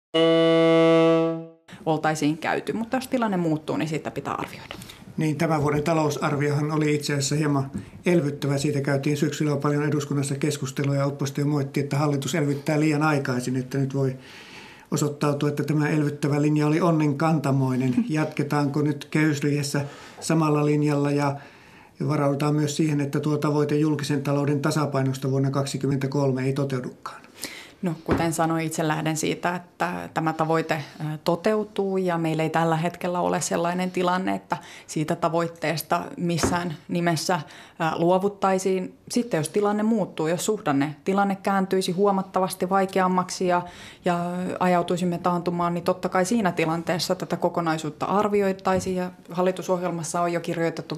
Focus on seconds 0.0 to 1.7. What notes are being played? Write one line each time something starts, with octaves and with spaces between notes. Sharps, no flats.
E3